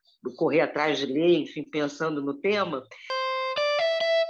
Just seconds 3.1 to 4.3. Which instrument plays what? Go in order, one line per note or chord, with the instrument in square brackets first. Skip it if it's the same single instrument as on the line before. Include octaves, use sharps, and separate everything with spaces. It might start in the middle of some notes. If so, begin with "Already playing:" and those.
Already playing: [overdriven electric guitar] C5
D5
E5
E5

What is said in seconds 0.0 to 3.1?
correr atrás de ler, enfim, pensando no tema,